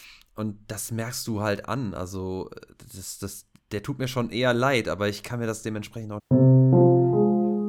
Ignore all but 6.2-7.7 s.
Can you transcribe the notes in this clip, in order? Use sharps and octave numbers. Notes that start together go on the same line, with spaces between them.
C3
F3
G#3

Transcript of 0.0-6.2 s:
Und das merkst du halt an. Also, das, das, der tut mir schon eher leid, aber ich kann mir das dementsprechend auch